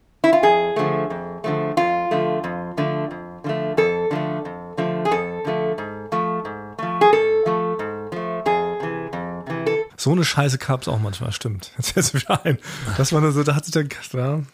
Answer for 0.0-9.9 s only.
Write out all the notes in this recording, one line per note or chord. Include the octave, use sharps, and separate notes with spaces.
E4
F4
F2 G#4
D3 F3 A3
F2
D3 F3 A3
F2 F4
D3 F3 A3
F2
D3 F3 A3
F2
D3 F3 A3
F2 A4
D3 F3 A3
F2
D3 F3 A3
G#4
F2 A4
D3 F3 A3
G#2
F3 A3
G#2
F3 A3
G#4
G#2 A4
F3 A3
G#2
F3 A3
F2 G#4
C3 E3
F2
C3 E3
A4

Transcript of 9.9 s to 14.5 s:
So eine Scheiße gab's auch manchmal, stimmt. Jetzt fällt's mir wieder ein. Das war nur so, da hat sich dann, ja.